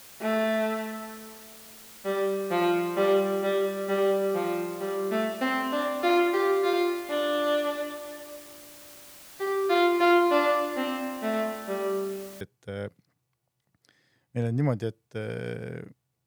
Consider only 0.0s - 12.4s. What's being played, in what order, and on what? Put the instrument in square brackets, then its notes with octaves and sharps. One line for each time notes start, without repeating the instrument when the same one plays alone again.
[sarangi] A3
G3
F3
G3
G3
G3
F3
G3
A3
C4
D4
F4
G4
F4
D4
G4
F4
F4
D4
C4
A3
G3